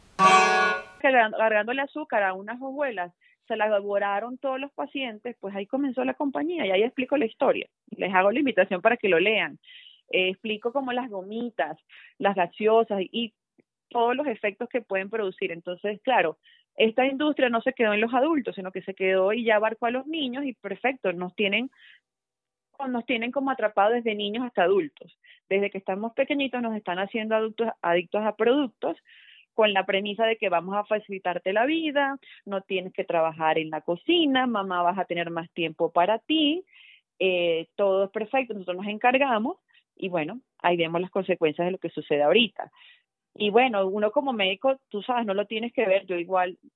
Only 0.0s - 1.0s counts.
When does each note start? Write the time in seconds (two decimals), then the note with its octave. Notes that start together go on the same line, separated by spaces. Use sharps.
0.19 F#3
0.24 G#3
0.29 A3